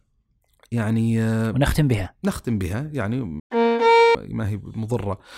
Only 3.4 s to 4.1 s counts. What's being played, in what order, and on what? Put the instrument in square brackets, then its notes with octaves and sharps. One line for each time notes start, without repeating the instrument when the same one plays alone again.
[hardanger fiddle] A#3
A#4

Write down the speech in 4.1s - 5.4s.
ما هي مضرة